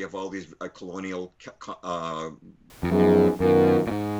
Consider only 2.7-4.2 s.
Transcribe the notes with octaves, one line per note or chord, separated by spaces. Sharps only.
F2
F#2 F3 B3 D#4 G#4
F#2 D#3 F#3 B3 F4 A#4
A#2
G#2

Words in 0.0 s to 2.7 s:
you have all these uh, colonial ca- uh,